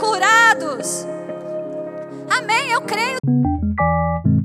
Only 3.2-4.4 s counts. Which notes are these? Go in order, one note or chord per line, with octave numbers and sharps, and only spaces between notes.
C#3 B3
E2 D4 G5
E2 G#3
E2 E3 D5 G#5 D6 B6
G2 B2 D#3 G#3 C4